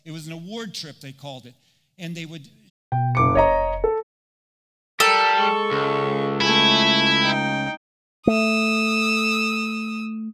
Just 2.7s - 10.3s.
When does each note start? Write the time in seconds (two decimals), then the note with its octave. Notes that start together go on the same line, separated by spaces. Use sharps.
2.92 B2 G5
3.15 F#1 D6 C#7
3.35 F#1 C#5 D#5 A#5
3.47 F1
3.84 A4
5.00 G3 A4 A#4
5.39 G#3 C#6
5.72 C#2
6.41 A3 E4 G#5
7.23 D#4 G5
8.27 A3 D#6 E6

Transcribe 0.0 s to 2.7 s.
It was an award trip, they called it. And they would